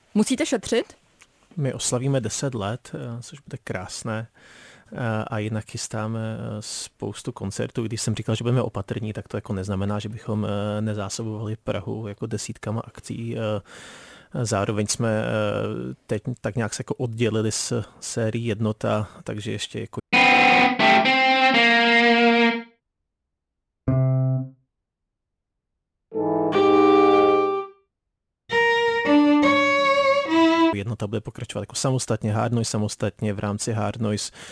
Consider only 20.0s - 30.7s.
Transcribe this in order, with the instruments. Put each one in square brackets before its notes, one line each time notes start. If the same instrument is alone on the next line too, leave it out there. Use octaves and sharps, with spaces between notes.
[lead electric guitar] B3 C4
A3 G4
C4
A#3
[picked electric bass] C3
[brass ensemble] G#2 E3 A4
[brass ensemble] G#2 [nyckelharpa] G4
[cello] A#4
D4
C#5
E4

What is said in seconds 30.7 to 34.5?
jednota bude pokračovat jako samostatně, Hard Noise samostatně, v rámci Hard Noise.